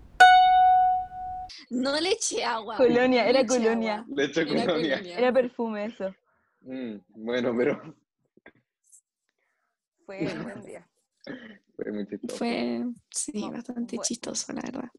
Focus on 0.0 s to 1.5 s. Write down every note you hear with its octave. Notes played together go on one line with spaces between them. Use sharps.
F#5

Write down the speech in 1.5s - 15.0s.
no le eché agua. Colonia, no era le eché colonia. agua. Le echó Era colonia. colonia. Era perfume eso. Mm, bueno, pero Fue un buen día. fue muy chistoso. Fue, sí, No, bastante bueno. chistoso, la verdad.